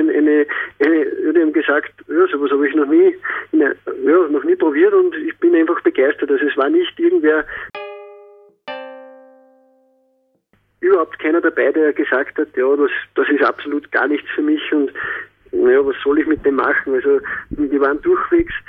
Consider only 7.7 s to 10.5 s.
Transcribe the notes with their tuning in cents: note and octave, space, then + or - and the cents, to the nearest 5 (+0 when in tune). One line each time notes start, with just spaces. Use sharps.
G#4 -25 D5 +20 G#5 +0
C4 +0 D5 +0 A5 +0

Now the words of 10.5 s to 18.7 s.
überhaupt keiner dabei, der gesagt hat, ja, das, das ist absolut gar nichts für mich und naja, was soll ich mit dem machen? Also die waren durchwegs